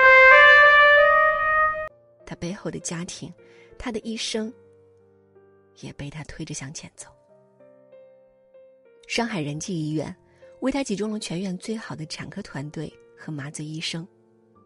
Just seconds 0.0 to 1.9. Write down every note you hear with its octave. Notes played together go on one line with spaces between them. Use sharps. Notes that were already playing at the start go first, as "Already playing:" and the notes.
Already playing: C5
D5
D5
D#5
D#5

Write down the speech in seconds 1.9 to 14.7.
他背后的家庭，他的一生，也被他推着向前走。上海仁济医院，为他集中了全院最好的产科团队和麻醉医生，